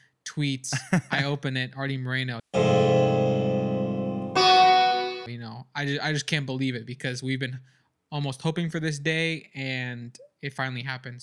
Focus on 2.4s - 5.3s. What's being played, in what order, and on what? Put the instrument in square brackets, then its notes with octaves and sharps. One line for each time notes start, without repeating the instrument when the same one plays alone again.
[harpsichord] C2 F2 G#2
[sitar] B3 F#4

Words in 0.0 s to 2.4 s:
tweets. I open it, Artie Moreno.